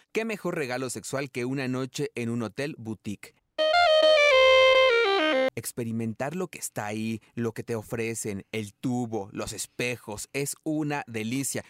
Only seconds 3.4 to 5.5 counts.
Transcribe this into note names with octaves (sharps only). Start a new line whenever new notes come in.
D#5
F5
D#5
D#5
D5
C5
C5
A#4
G4
D#4
C4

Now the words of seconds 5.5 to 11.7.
Experimentar lo que está ahí, lo que te ofrecen, el tubo, los espejos, es una delicia.